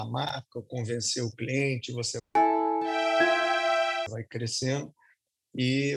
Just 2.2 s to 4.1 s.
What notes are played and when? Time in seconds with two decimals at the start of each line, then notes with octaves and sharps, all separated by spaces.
2.35 E4 A4 G#5
2.81 E5 G5 A5
3.20 F4 G#6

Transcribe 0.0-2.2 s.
marca, convencer o cliente, você